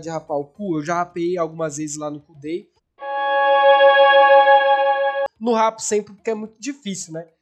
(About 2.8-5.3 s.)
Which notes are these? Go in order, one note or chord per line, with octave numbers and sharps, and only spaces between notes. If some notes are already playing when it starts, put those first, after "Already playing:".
C#5 G#5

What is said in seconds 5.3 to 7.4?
No rapo sempre porque é muito difícil, né?